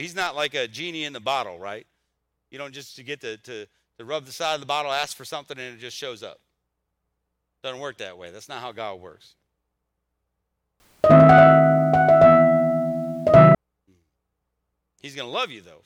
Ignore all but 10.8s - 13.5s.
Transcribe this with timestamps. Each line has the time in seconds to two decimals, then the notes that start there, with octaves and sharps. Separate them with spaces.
11.04 D#5
11.10 D#3 A3 C4 E5
11.20 E5
11.29 F#5
11.38 E5
11.94 F#5
12.09 E5
12.21 E3 B3 E5
13.27 D#5
13.34 C3 D#3 F#3 C4 E5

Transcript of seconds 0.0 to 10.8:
He's not like a genie in the bottle, right? You don't just to get to, to, to rub the side of the bottle, ask for something, and it just shows up. Doesn't work that way. That's not how God works.